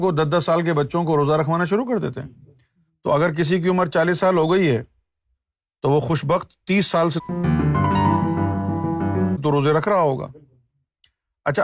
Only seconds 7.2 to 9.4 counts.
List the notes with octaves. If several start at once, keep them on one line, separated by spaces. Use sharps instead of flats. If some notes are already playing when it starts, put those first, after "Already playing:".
Already playing: B5
F3
D#2
D3
G2 C6
B5
G2 A#5
E3 B5
E3
G2
G2
E3
E3
G2
F#3